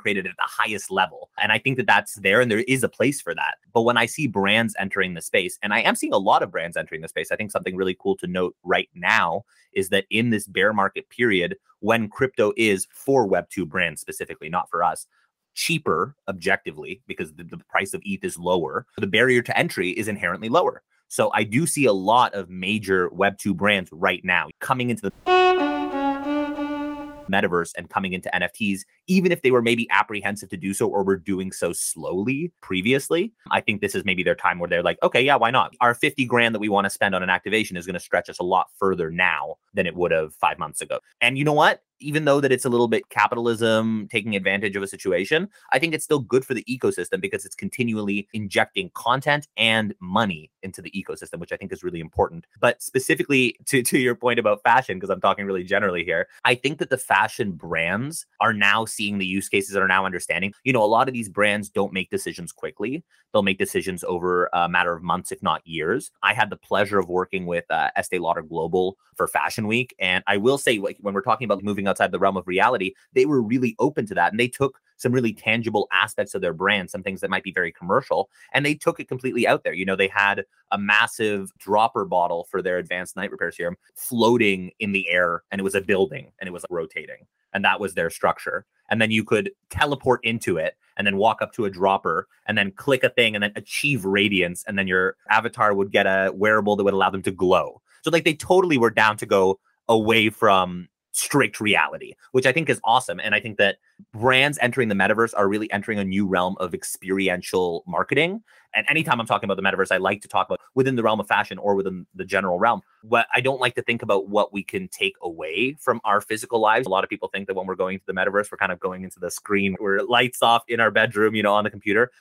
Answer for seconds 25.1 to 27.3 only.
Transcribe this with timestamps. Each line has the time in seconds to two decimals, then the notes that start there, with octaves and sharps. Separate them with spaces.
25.28 F#4
25.60 D4
25.92 C#4
26.25 D4
26.57 D4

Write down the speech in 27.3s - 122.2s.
metaverse and coming into NFTs, even if they were maybe apprehensive to do so or were doing so slowly previously. I think this is maybe their time where they're like, okay, yeah, why not? Our 50 grand that we want to spend on an activation is going to stretch us a lot further now than it would have five months ago. And you know what? Even though that it's a little bit capitalism taking advantage of a situation, I think it's still good for the ecosystem because it's continually injecting content and money into the ecosystem, which I think is really important. But specifically to, to your point about fashion, because I'm talking really generally here, I think that the fashion brands are now seeing the use cases and are now understanding. You know, a lot of these brands don't make decisions quickly. They'll make decisions over a matter of months, if not years. I had the pleasure of working with uh, Estee Lauder Global for Fashion Week. And I will say, when we're talking about moving outside the realm of reality, they were really open to that. And they took some really tangible aspects of their brand, some things that might be very commercial, and they took it completely out there. You know, they had a massive dropper bottle for their advanced night repair serum floating in the air, and it was a building and it was rotating. And that was their structure. And then you could teleport into it and then walk up to a dropper and then click a thing and then achieve radiance. And then your avatar would get a wearable that would allow them to glow. So, like, they totally were down to go away from strict reality, which I think is awesome. And I think that brands entering the metaverse are really entering a new realm of experiential marketing. And anytime I'm talking about the metaverse, I like to talk about within the realm of fashion or within the general realm. What I don't like to think about what we can take away from our physical lives. A lot of people think that when we're going to the metaverse, we're kind of going into the screen, we're lights off in our bedroom, you know, on the computer.